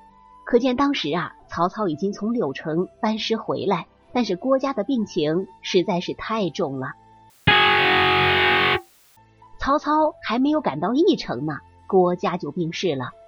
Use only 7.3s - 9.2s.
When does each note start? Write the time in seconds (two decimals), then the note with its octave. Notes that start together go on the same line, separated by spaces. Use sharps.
7.48 F#4 G#4